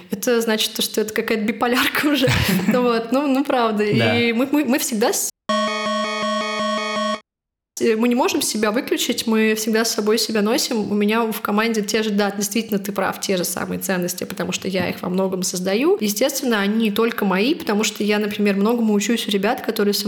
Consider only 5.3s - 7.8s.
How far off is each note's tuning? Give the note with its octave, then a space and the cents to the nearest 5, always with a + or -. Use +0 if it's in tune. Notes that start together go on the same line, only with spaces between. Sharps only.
A3 -35 D#5 +0 C#6 -5